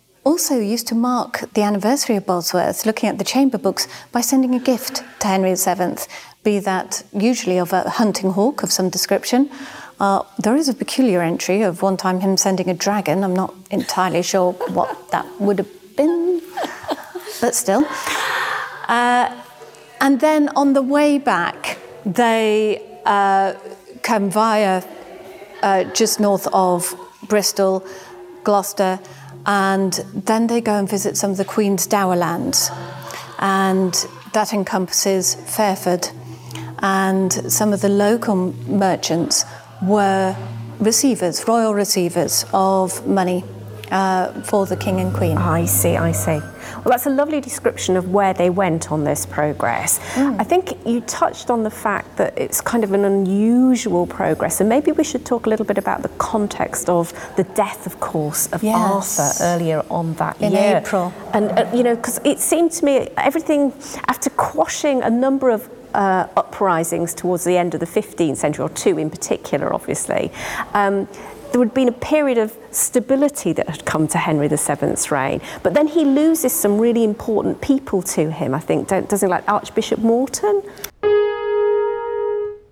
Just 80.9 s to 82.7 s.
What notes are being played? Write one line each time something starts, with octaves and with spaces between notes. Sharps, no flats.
G#4 A#4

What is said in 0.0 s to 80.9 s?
also used to mark the anniversary of Bosworth, looking at the chamber books, by sending a gift to Henry VII, be that usually of a hunting hawk of some description. Uh, there is a peculiar entry of one time him sending a dragon. I'm not entirely sure what that would have been, but still. Uh, and then on the way back, they uh, come via uh, just north of Bristol, Gloucester, and then they go and visit some of the Queen's dower lands. And that encompasses Fairford. And some of the local merchants were receivers, royal receivers of money uh, for the king and queen. I see, I see. Well, that's a lovely description of where they went on this progress. Mm. I think you touched on the fact that it's kind of an unusual progress, and maybe we should talk a little bit about the context of the death, of course, of yes. Arthur earlier on that year. In year. April. And, uh, you know, because it seemed to me everything, after quashing a number of uh, uprisings towards the end of the 15th century, or two in particular, obviously, um, there had been a period of stability that had come to Henry VII's reign. But then he loses some really important people to him, I think, don't, doesn't like Archbishop Morton?